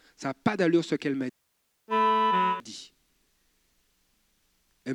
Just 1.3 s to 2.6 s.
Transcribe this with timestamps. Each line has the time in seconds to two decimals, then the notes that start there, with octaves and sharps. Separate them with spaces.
1.91 A3 B5
2.33 F#3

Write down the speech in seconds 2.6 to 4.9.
dit. Elle